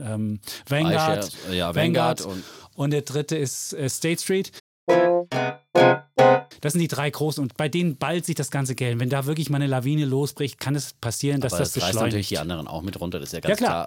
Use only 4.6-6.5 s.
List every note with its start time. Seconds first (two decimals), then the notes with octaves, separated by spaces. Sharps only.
4.88 E3 F3 B3 E4 B4
5.32 C3 G#3 B3
5.75 C3 F3 G#3 B3
6.18 C3 G#3 B3 C4